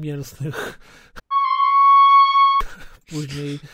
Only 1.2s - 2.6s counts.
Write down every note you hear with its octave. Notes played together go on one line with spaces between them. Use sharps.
C#6
C6
C#6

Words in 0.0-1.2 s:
mięsnych